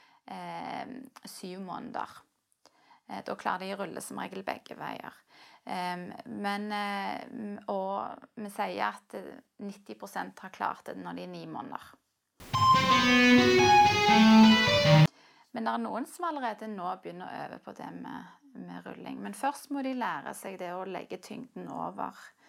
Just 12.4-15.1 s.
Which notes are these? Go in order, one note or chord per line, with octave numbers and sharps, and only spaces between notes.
C6
C4
B3
F#4
G#5
G#4
A3
B4
D5
D#3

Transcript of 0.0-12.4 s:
Eh, syv måneder. Eh, da klarer de å rulle som regel begge veier. Eh, men, og vi sier at eh, 90% har klart det når de er ni måneder.